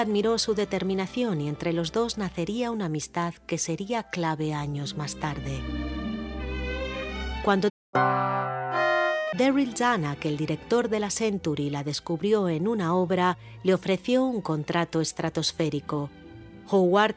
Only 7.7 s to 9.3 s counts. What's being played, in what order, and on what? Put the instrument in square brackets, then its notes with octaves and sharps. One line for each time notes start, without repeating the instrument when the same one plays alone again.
[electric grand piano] C3 [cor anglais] G3 [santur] F#5 C6
[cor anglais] F4 [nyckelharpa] D#5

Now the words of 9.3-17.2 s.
Daryl Zanuck, el director de la Century, la descubrió en una obra, le ofreció un contrato estratosférico. Howard,